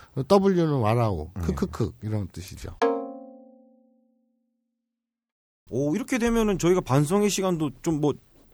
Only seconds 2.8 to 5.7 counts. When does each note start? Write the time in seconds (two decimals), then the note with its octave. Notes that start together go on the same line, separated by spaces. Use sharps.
2.82 A#3 C4 C#4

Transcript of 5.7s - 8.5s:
오, 이렇게 되면은 저희가 반성의 시간도 좀 뭐